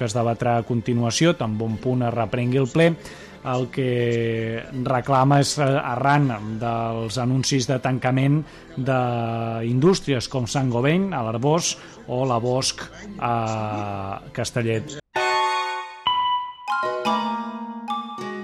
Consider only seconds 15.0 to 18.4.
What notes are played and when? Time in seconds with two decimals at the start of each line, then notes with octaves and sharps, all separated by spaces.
15.16 F#4 C5 D#5 A5 A#5 C#6 D#6
16.07 B5
16.68 G#5 C6 F6
16.83 F#4 B4 D#5
17.05 A3 A#3 G#5 A#5 B5 D6
17.88 G#5 D6
18.18 G#3 F#4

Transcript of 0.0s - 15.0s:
es debatrà a continuació tan bon punt es reprengui el ple el que reclama és eh, arran dels anuncis de tancament d'indústries com Sant Goveny, a l'Arbós o la Bosch a Castellet